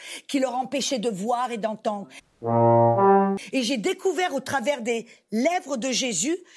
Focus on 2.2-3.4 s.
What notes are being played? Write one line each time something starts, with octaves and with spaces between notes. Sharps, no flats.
A#2
G3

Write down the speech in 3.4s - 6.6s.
Et j'ai découvert au travers des lèvres de Jésus